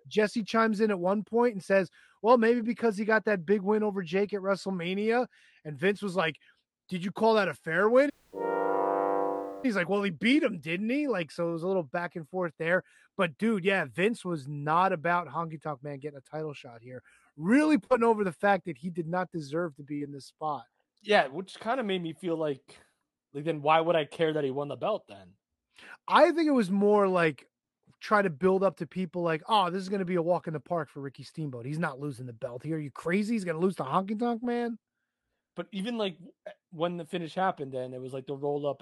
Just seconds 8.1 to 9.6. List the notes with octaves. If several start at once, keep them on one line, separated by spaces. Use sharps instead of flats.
G2 F3 A#4